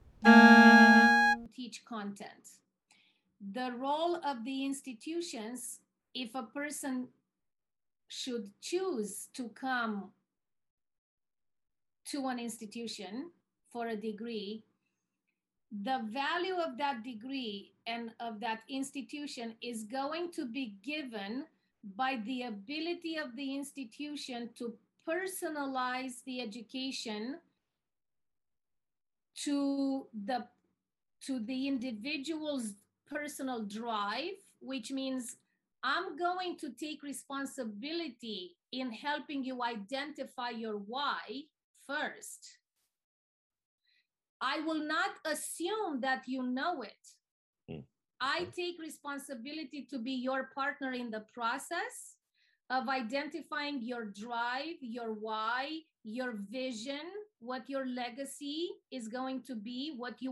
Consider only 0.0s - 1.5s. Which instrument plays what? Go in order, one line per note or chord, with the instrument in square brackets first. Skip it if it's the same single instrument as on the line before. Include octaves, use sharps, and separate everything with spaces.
[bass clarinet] A3 [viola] A#3 [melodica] G#5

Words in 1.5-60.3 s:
teach content. The role of the institutions, if a person should choose to come to an institution for a degree, the value of that degree and of that institution is going to be given by the ability of the institution to personalize the education to the to the individual's personal drive which means i'm going to take responsibility in helping you identify your why first I will not assume that you know it. Mm. I take responsibility to be your partner in the process of identifying your drive, your why, your vision, what your legacy is going to be, what you